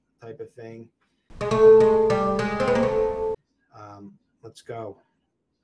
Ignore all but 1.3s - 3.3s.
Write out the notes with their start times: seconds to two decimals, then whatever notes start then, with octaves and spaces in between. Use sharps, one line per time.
1.41 G#3
1.51 A3
1.80 G#3
2.10 G3
2.39 G#3
2.60 C4
2.68 B3
2.75 A#3
2.83 A3